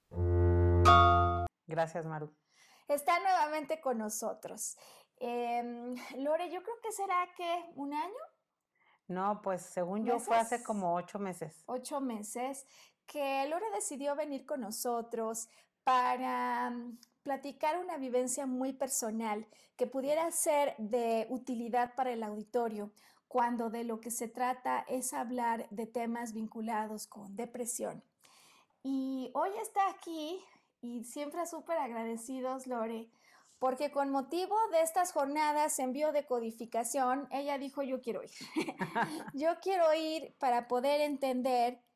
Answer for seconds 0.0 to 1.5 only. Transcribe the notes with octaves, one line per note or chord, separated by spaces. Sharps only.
F2
F5 C#6 D#6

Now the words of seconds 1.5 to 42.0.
Gracias, Maru. Está nuevamente con nosotros. Em, Lore, yo creo que será que un año no, pues según yo fue hace como ocho meses. Ocho meses que Lore decidió venir con nosotros para mm, platicar una vivencia muy personal que pudiera ser de utilidad para el auditorio cuando de lo que se trata es hablar de temas vinculados con depresión. Y hoy está aquí y siempre súper agradecidos, Lore, porque con motivo de estas jornadas en biodecodificación, ella dijo, yo quiero ir. yo quiero ir para poder entender